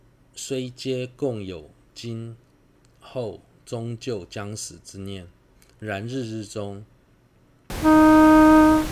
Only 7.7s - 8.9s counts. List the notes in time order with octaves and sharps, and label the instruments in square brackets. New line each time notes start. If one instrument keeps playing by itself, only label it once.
[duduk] D#4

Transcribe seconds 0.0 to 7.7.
虽皆共有今后终究将死之念，然日日中